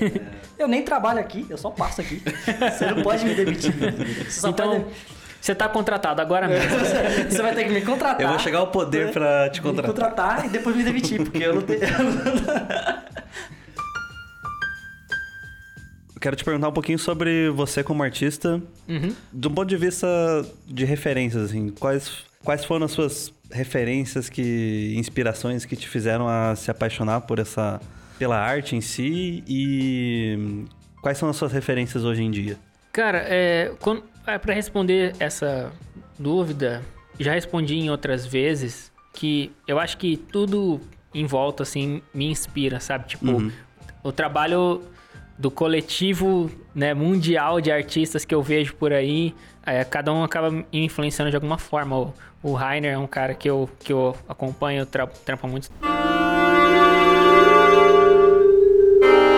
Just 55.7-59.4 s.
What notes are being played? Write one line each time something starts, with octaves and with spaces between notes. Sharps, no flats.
F3 A#3 D4 D#4
E4
F4
F4
F#4
F4
F#4
G4
G#4
G4
G#4
G4
G4
G#4
G4
D3 G3 C4 D#4 G#4